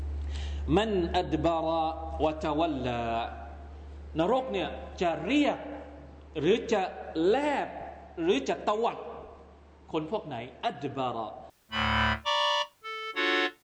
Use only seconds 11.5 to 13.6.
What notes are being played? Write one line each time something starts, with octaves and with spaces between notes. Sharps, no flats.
D2 A2 A3 B5
D5 A#5 B5 C#6 D6
A4
D4 F4 F#4 A4 C#5 F#5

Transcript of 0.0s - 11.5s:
มันอัดบาระวะตะวัลลานรกเนี่ยจะเรียกหรือจะแลบหรือจะตวัดคนพวกไหนอัดบาระ